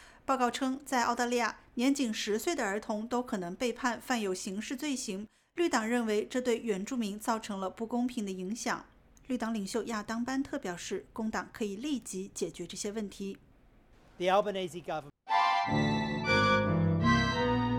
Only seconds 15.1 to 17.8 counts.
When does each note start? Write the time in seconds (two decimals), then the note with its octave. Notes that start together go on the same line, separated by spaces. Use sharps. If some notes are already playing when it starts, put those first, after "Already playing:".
15.29 F5 G5 A5 B5 C6 D6
15.66 A1 D2 A5 B6
16.27 G#1 A#4 C5 D6 F#6 G#6
16.63 G2 E3
17.01 C2 A#3 E5 C6 G6 B6
17.33 A#1 B3 A#5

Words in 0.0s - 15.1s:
报告称，在澳大利亚，年仅十岁的儿童都可能被判犯有刑事罪行。绿党认为这对原住民造成了不公平的影响。绿党领袖亚当·班特表示，工党可以立即解决这些问题。